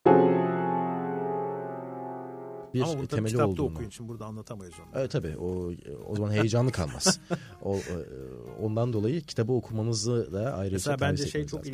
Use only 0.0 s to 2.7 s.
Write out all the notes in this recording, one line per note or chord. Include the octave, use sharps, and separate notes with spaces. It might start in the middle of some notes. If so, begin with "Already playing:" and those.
C3 F3 C#4 F#4 G#4 A4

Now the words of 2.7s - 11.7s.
bir Ama temeli kitapta olduğunu. okuyun. Şimdi burada anlatamayız onu. Evet tabii o o zaman heyecanlı kalmaz. o e, ondan dolayı kitabı okumanızı da ayrıca Mesela bence şey çok lazım.